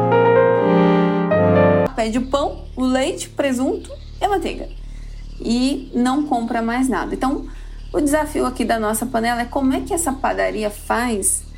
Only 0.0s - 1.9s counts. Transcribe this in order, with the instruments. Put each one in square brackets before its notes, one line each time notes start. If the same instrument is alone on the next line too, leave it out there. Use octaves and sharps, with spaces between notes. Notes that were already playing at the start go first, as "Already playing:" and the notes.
Already playing: [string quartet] A#2 F3 C4 [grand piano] G#4
[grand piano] A#4
A#4
C5
[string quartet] F3 G#3 D4 G4
[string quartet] G2 D3 F3 C4 [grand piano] D#5
[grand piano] D5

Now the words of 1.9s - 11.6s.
pede o pão, o leite, o presunto e a manteiga. E não compra mais nada. Então, o desafio aqui da nossa panela é como é que essa padaria faz